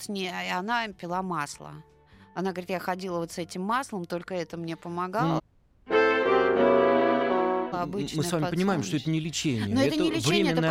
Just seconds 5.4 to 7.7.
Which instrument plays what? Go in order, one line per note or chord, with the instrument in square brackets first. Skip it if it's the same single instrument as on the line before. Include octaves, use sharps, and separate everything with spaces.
[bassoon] A2 [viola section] C4 A4 C5
[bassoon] F#2 [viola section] C4 G4
[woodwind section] C#3 G4 [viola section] B3 E4
[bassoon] F#3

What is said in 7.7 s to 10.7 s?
Ну, обычно мы с вами понимаем, что это не лечение, но это, не лечение, это